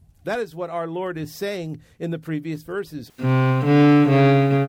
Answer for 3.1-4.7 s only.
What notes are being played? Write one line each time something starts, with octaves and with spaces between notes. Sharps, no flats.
C3
D3
C#3